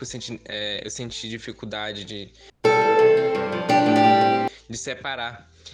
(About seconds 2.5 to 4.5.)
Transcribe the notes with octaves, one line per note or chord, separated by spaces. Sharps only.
G3 A4
E2
C3
C4
G2
F3
D4 G4
A2
G4
G3
C4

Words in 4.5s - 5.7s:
de separar